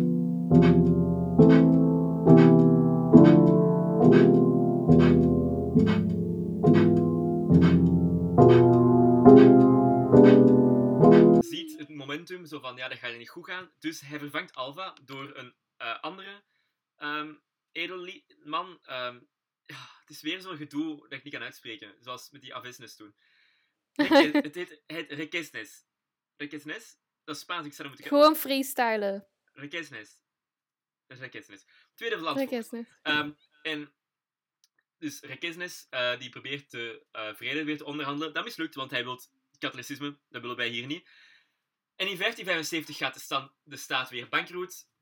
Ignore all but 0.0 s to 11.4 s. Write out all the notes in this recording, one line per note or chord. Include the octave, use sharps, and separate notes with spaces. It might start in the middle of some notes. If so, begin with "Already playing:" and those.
Already playing: D3 F3 B3
E2 C3 F3
E3 A3 C4
C3 E3 B3
D3 F3 A3 E4 A4
C3 E3 G#3 B3 F4
E2 C3 G#3 B3 F4
G#2 F3 A3
G#2 E3 B3 F4 G#4
F2 C3 E3
B2 B3 F4 G#4
C3 G#3 C4 F4 G#4
C3 G#3 B3 D4
E3 G#3 B3 F4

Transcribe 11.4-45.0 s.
ziet het momentum zo van, ja, dat gaat niet goed gaan. Dus hij vervangt Alva door een eh, andere ehm edelman. ehm, ja, het is weer zo'n gedoe dat ik niet kan uitspreken. Zoals met die Avesnes toen. Het heet het Requesnes. Requesnes? Dat is Spaans, ik zou moeten... Gewoon freestylen. Requesnes. Dat is Requesnes. Tweede Vlaams. Ehm, en dus Requesnes, eh, die probeert de eh, vrede weer te onderhandelen. Dat mislukt, want hij wil katholicisme. Dat willen wij hier niet. En in 1575 gaat de, stand, de staat weer bankroet.